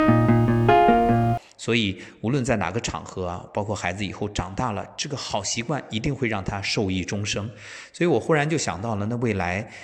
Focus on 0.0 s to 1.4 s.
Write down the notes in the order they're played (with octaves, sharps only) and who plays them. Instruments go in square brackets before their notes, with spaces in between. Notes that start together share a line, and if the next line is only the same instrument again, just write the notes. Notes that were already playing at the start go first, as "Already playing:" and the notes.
Already playing: [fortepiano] D#4
[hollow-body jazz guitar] A#2
A#2
A#2
[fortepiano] F4 [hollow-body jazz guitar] G#4
[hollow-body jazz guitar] A#3
A#2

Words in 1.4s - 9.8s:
所以，无论在哪个场合啊，包括孩子以后长大了，这个好习惯一定会让他受益终生。所以我忽然就想到了，那未来